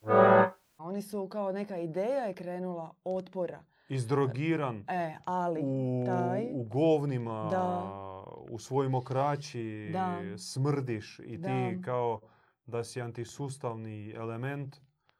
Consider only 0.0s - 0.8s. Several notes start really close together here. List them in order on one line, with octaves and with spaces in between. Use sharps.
A2 B3 G3 F#3